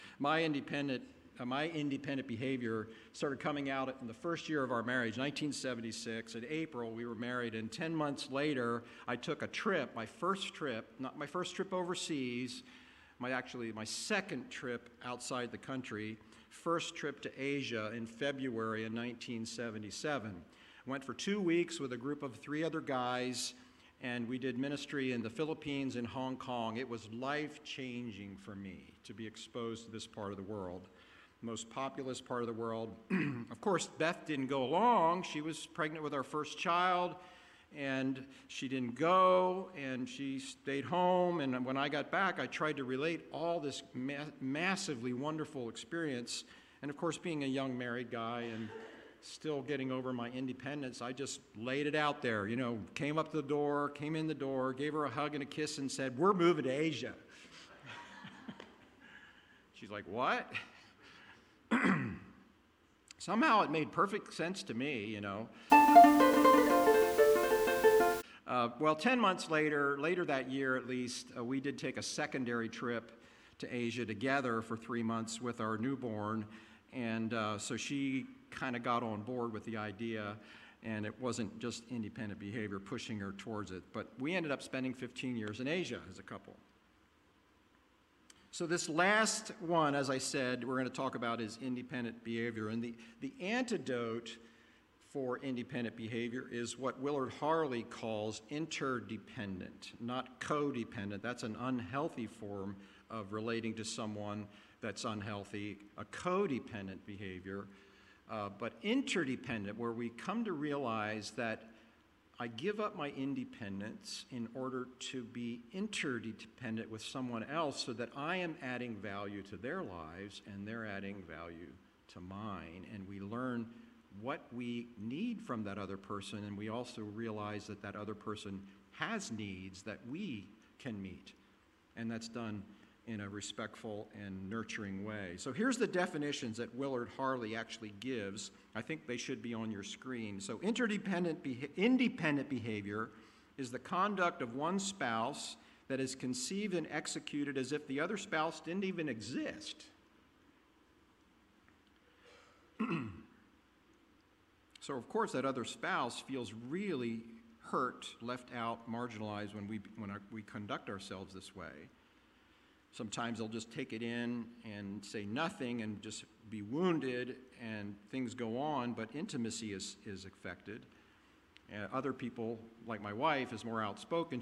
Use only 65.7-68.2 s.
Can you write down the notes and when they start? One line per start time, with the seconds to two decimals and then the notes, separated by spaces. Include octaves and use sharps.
65.71 D4 A5
65.88 D4
65.95 F5
66.04 D4
66.20 B4 C5
66.33 C5
66.36 D4
66.44 C5
66.53 D4 B4
66.66 D5
66.70 F4 C5
66.86 A4
66.94 C5
67.02 F4
67.18 A4 D5
67.35 F4
67.43 C5
67.50 A4
67.67 F4 C5
67.84 A4
68.00 F4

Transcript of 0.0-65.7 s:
My independent, uh, my independent behavior started coming out in the first year of our marriage, 1976. In April, we were married, and 10 months later, I took a trip, my first trip, not my first trip overseas, my actually my second trip outside the country, first trip to Asia in February in 1977. Went for two weeks with a group of three other guys and we did ministry in the Philippines and Hong Kong. It was life changing for me to be exposed to this part of the world, most populous part of the world. of course, Beth didn't go along. She was pregnant with our first child, and she didn't go and she stayed home and when i got back i tried to relate all this ma- massively wonderful experience and of course being a young married guy and still getting over my independence. I just laid it out there you know came up to the door came in the door gave her a hug and a kiss and said we're moving to asia. She's like what? Somehow it made perfect sense to me you know.